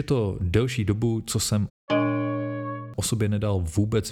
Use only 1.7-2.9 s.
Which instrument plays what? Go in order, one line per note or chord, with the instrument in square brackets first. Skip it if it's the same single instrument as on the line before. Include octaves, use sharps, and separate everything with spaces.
[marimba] A#2 [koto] G#3 [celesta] D4 D7 [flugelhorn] C#5